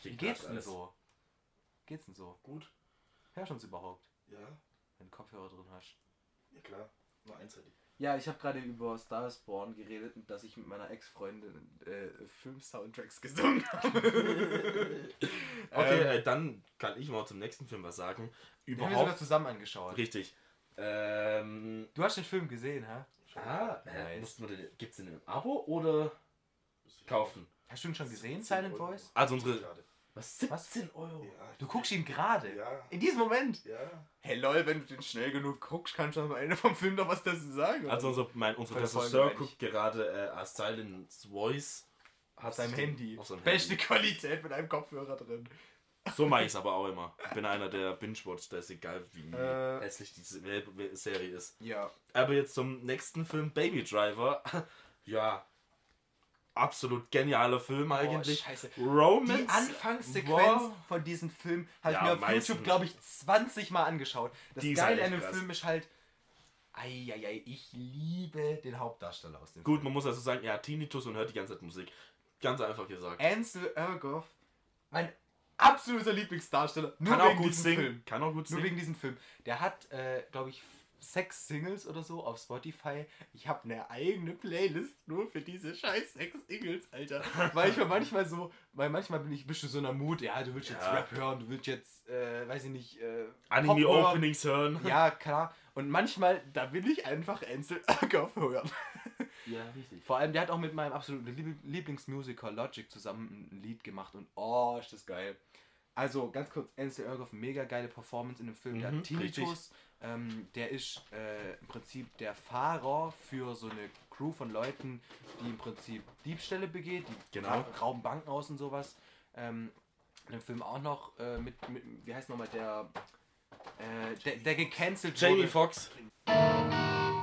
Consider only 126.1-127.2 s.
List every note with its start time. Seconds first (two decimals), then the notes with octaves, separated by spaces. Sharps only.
126.28 F#2 A2 D#3 A#3 E4 A4 E5 A5
126.72 G4 F#5 A#5